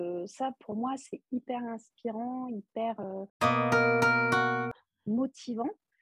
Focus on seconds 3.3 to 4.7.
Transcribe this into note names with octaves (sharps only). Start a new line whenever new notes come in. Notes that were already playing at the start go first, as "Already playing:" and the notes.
B2 A#3 D#5
A#4
A#4
F#4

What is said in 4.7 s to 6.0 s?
motivant.